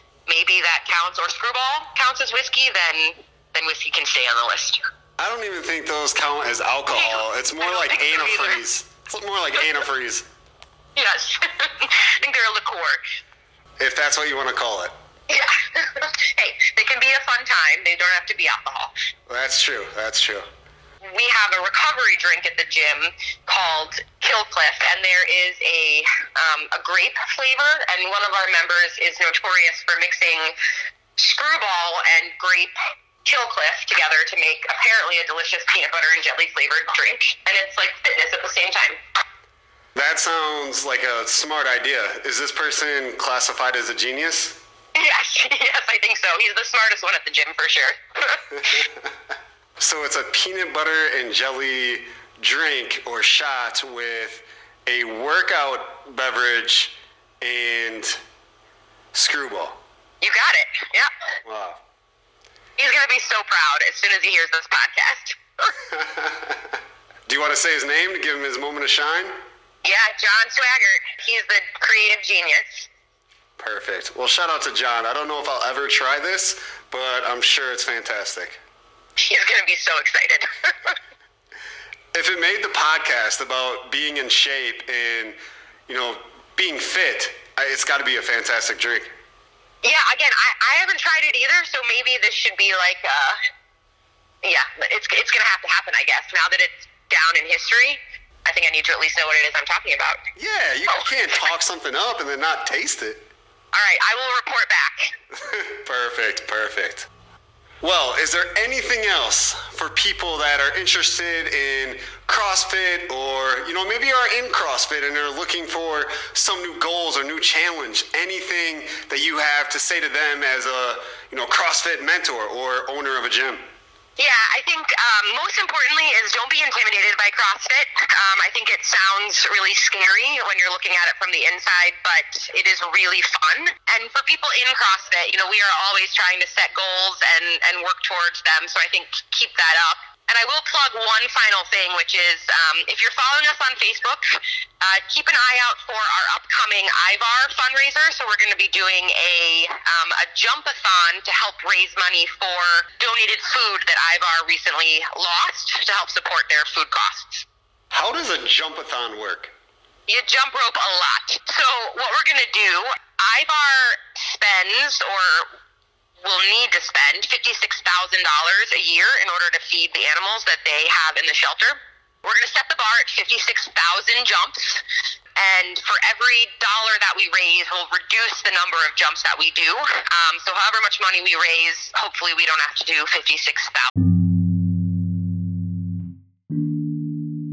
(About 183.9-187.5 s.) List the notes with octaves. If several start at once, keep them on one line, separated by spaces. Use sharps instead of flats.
G2 F3 C4
D#3 A#3 D4